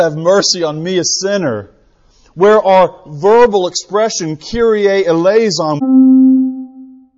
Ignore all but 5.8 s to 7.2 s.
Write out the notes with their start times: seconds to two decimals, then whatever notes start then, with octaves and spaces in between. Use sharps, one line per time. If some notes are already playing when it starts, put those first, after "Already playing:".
Already playing: C4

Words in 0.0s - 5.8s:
have mercy on me a sinner where our verbal expression, Kyrie eleison,